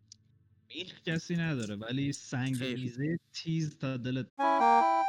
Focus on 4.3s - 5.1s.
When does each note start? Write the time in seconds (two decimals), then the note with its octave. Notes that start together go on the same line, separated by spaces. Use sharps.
4.39 C#4 E4 G#5
4.60 A#3 G5
4.81 E4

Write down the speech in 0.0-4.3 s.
میخ کسی نداره ولی سنگ. ریزه تیز تا دلت